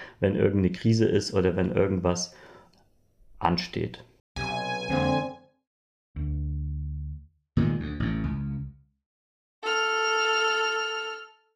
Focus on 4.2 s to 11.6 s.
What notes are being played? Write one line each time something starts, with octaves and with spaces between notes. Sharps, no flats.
B1 C3 G#5
F2 D3 G#3 A#3 C4
D2
A#2 D#3 G#3
D2
A1 A2
C#2
A4 F6